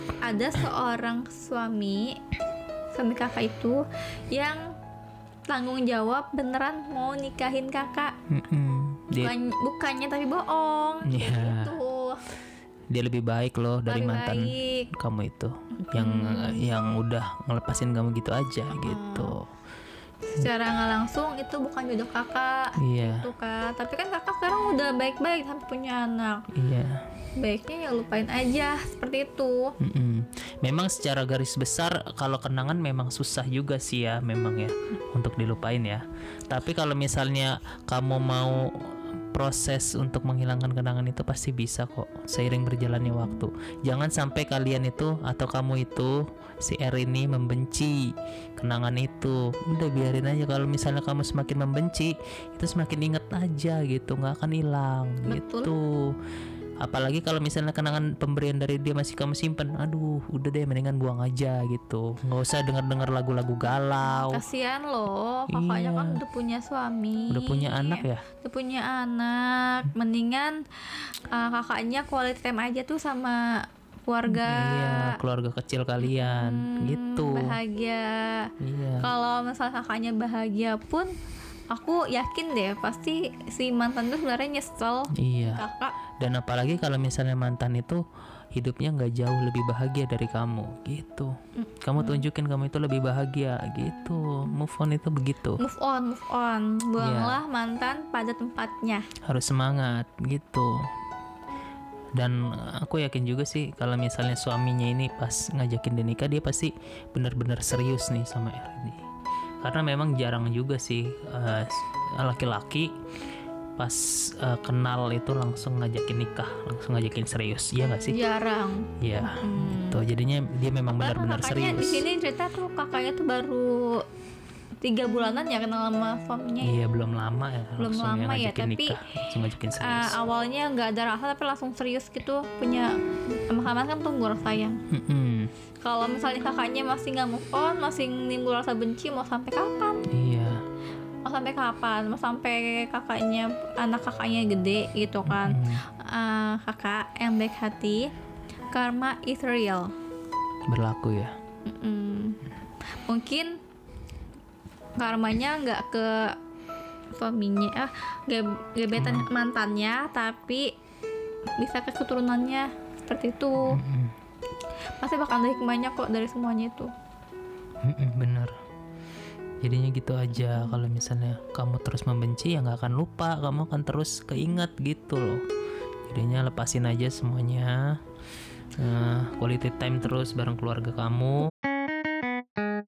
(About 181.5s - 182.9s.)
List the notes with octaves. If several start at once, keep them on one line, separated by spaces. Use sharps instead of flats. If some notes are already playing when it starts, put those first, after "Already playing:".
C#4
D#4
D#4
B3
G#3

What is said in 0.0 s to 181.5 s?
ada seorang suami suami kakak itu yang tanggung jawab beneran mau nikahin kakak Mm-mm. Dia Bukan- bukannya tapi bohong kayak Iya. gitu dia lebih baik loh dari Lebih mantan baik. kamu itu, yang yang udah ngelepasin kamu gitu aja gitu. secara nggak langsung itu bukan jodoh kakak Iya, gitu kan tapi kan kakak sekarang udah baik-baik sampai punya anak iya. baiknya ya lupain aja seperti itu Mm-mm. Memang secara garis besar kalau kenangan memang susah juga sih ya, memang ya untuk dilupain ya. Tapi kalau misalnya kamu mau proses untuk menghilangkan kenangan itu pasti bisa kok seiring berjalannya waktu. Jangan sampai kalian itu atau kamu itu si R ini membenci kenangan itu. Udah biarin aja kalau misalnya kamu semakin membenci itu semakin inget aja gitu, nggak akan hilang Betul. gitu apalagi kalau misalnya kenangan pemberian dari dia masih kamu simpen aduh udah deh mendingan buang aja gitu. Nggak usah denger dengar lagu-lagu galau. Kasihan loh kakaknya Iya. kan udah punya suami. Udah punya anak ya? Udah punya anak. Mendingan uh, kakaknya quality time aja tuh sama keluarga. Iya keluarga kecil kalian. Hmm, gitu. bahagia. Iya. Kalau misalnya kakaknya bahagia pun aku yakin deh pasti si mantan tuh sebenarnya nyesel iya. kakak. Dan apalagi kalau misalnya mantan itu hidupnya nggak jauh lebih bahagia dari kamu gitu. Kamu tunjukin kamu itu lebih bahagia gitu. Move on itu begitu. Move on move on. Buanglah Iya. mantan pada tempatnya. Harus semangat gitu. Dan aku yakin juga sih kalau misalnya suaminya ini pas ngajakin dia nikah dia pasti benar-benar serius nih sama RD karena memang jarang juga sih eh, laki-laki pas eh, kenal itu langsung ngajakin nikah langsung ngajakin serius. Iya nggak sih? Jarang. Iya. Gitu. Jadinya dia memang benar-benar serius. di sini cerita tuh kakaknya tuh baru tiga bulanan ya kenal sama suaminya ya. iya belum lama ya. Belum langsung lama ya, tapi, nikah langsung ngajakin serius. Ah, awalnya nggak ada rasa tapi langsung serius gitu punya sama kan tunggu rasa sayang Mm-mm. Kalau misalnya kakaknya masih nggak move on masih nimbul rasa benci mau sampai kapan? Iya. Mau sampai kapan? Mau sampai kakaknya anak kakaknya gede gitu kan. Mm. Ah, kakak yang baik hati karma is real. Berlaku ya. Mm-mm. mungkin karmanya nggak ke suaminya ah ge- gebetan mantannya tapi bisa ke keturunannya. Seperti itu. Mm-mm. Pasti bakal ada hikmahnya kok dari semuanya itu. Bener. Jadinya gitu aja. Kalau misalnya kamu terus membenci ya nggak akan lupa. Kamu akan terus keinget gitu loh. Jadinya lepasin aja semuanya. Nah, quality time terus bareng keluarga kamu.